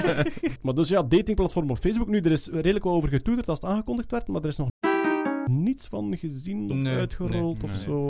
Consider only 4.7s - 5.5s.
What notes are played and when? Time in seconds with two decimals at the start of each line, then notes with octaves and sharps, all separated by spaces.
4.83 E4 G4
5.04 D#4
5.25 C#4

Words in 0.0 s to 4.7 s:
maar dus ja, datingplatform op Facebook. Nu, er is redelijk wel over getoeterd als het aangekondigd werd, maar er is nog